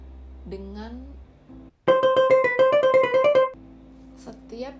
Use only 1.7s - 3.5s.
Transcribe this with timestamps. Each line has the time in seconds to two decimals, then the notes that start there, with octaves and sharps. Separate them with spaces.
1.88 C5
2.03 C5
2.17 C5
2.31 C5
2.44 B4
2.59 C5
2.72 D5
2.83 C5
2.94 C5
3.03 B4
3.14 C5
3.24 D5
3.35 C5